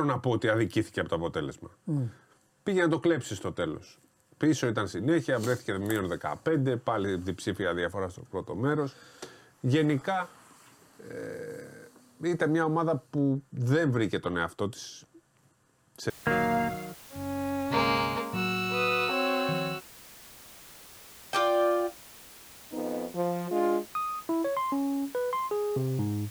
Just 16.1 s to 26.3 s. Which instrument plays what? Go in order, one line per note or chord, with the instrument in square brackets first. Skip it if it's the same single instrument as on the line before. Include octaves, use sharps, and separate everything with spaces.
[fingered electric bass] F#1 D2 A#2 [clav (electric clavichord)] D#3 F#3 [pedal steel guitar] A#3 [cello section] F5
[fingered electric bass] F#1 [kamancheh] C#4
[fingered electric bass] G1 C2 C3 [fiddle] G#3 A#3
[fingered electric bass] A2 F#3 A#3 [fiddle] F#4 E6
[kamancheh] B4 D#6
C4 C#5
[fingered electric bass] D#3 F3
[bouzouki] F4 D5 G5
[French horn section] F2 B3 D#4
F3
G#3 D4 F4
[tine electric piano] D#6
E4
C#5
C6
C#4
B4
C6
G#4
C3
G#2